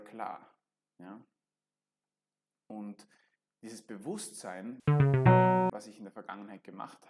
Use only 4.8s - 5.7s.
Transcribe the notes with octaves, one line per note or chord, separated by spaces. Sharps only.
D3
C#3
C3
B2 F#3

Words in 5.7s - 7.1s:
was ich in der Vergangenheit gemacht